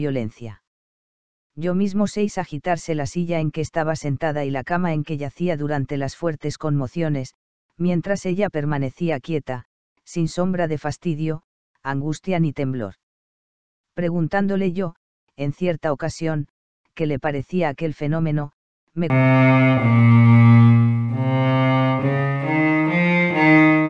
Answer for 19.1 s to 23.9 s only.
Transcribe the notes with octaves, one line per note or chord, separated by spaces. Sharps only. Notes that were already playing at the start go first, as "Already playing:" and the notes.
Already playing: C3
A#2
C3
C#3
D#3
F3
D#3